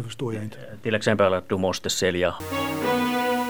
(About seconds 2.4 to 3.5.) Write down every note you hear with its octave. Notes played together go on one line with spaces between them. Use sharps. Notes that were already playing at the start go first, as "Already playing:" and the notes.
Already playing: F#2 D#3
C#4 C#5
B3 B4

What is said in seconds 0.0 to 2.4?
förstår jag inte. Till exempel att du måste sälja